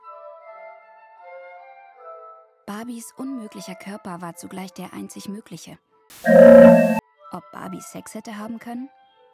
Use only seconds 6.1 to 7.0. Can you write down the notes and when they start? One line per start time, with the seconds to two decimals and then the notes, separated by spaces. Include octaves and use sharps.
6.26 F3 A3 A#3 C5 C#5 D#5
6.64 A5